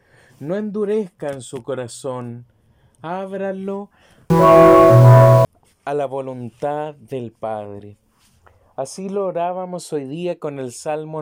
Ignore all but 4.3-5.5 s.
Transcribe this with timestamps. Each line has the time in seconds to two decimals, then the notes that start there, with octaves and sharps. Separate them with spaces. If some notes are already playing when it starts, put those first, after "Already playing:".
Already playing: E3 F#4
4.39 C#5 E5 C#6
4.55 F#4
4.72 C#5 E5 C#6
4.88 B2 C#5
5.04 E5 B5
5.21 C#5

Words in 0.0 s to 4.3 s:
No endurezcan su corazón, ábranlo